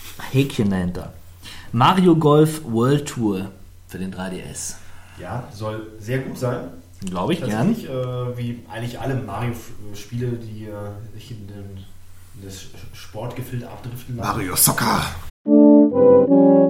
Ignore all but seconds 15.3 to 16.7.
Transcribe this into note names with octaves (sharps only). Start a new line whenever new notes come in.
A3 D4
F#1 G2 C4 B4
F3 G3 C#4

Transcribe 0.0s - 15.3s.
Häkchen dahinter. Mario Golf World Tour für den 3DS. Ja, soll sehr gut sein. Glaube ich gern. Tatsächlich, äh, wie eigentlich alle Mario-Spiele, die äh, sich in, den, in das Sportgefilde abdriften lassen. Mario Soccer!